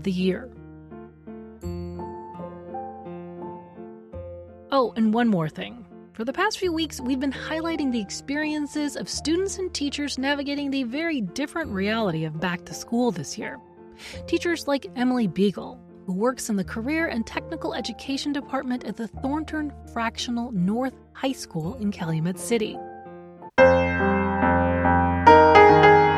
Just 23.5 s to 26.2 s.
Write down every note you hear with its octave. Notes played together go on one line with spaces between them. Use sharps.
F2 C5
G3
F2
F2
D#4 A#4
G#4
D#3
G#4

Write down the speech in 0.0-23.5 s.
the year. Oh, and one more thing. For the past few weeks, we've been highlighting the experiences of students and teachers navigating the very different reality of back to school this year. Teachers like Emily Beagle, who works in the Career and Technical Education Department at the Thornton Fractional North High School in Calumet City.